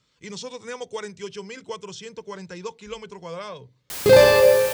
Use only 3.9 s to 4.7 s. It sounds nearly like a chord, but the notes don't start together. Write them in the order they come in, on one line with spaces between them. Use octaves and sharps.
G#4 C5 A5 D5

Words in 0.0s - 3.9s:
Y nosotros tenemos 48.442 kilómetros cuadrados.